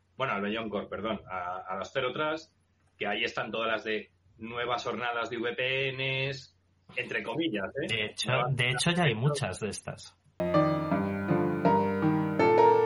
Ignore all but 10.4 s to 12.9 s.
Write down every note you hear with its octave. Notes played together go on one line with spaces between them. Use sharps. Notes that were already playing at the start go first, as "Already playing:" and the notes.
Already playing: F2 D#5
D#3 D5
G2
D3 F3
G2 A#4
D#3
A#2 A4
A#4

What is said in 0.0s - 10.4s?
bueno, al Beyond Corp, perdón, a, a las Zero Trust, que ahí están todas las de nuevas jornadas de VPNs, entre comillas, ¿eh? De hecho, Nuevas- de hecho ya hay muchas de estas.